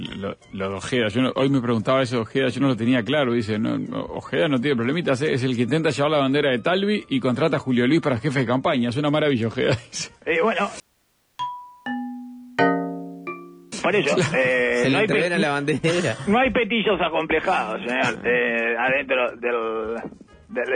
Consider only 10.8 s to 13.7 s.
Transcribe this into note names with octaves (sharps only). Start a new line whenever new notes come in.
B5
B3
F3 C#4 G4 A#4 D#5 F5
F4